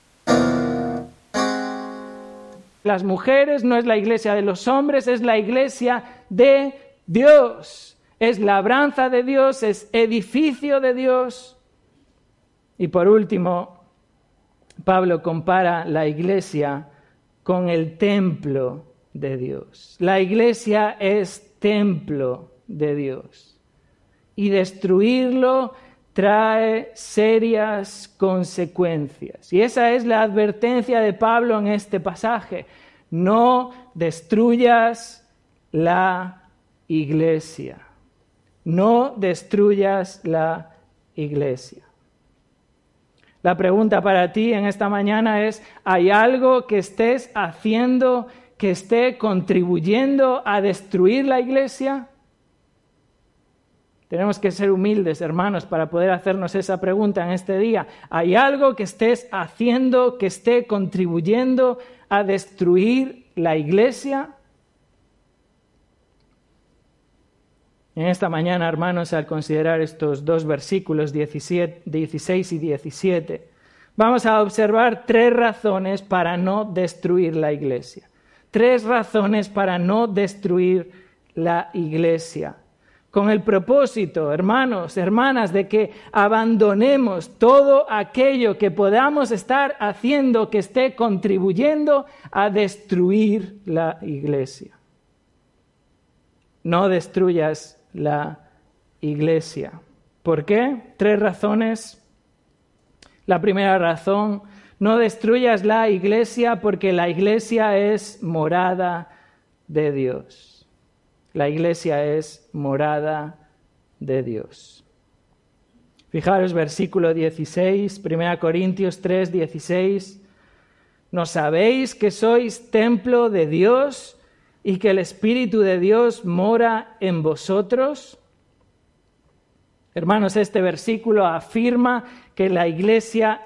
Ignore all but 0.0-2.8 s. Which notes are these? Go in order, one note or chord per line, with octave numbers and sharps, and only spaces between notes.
D#2 B2 E3 F3 A#3 D4
G#3 C4 F#4 G4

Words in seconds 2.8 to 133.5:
las mujeres, no es la iglesia de los hombres, es la iglesia de Dios. Es labranza de Dios, es edificio de Dios. Y por último, Pablo compara la iglesia con el templo de Dios. La iglesia es templo de Dios. Y destruirlo trae serias consecuencias. Y esa es la advertencia de Pablo en este pasaje. No destruyas la iglesia. No destruyas la iglesia. La pregunta para ti en esta mañana es, ¿hay algo que estés haciendo que esté contribuyendo a destruir la iglesia? Tenemos que ser humildes, hermanos, para poder hacernos esa pregunta en este día. ¿Hay algo que estés haciendo que esté contribuyendo a destruir la iglesia? En esta mañana, hermanos, al considerar estos dos versículos 16 y 17, vamos a observar tres razones para no destruir la iglesia. Tres razones para no destruir la iglesia con el propósito, hermanos, hermanas, de que abandonemos todo aquello que podamos estar haciendo que esté contribuyendo a destruir la iglesia. No destruyas la iglesia. ¿Por qué? Tres razones. La primera razón, no destruyas la iglesia porque la iglesia es morada de Dios. La iglesia es morada de Dios. Fijaros versículo 16, 1 Corintios 3, 16. ¿No sabéis que sois templo de Dios y que el Espíritu de Dios mora en vosotros? Hermanos, este versículo afirma que la iglesia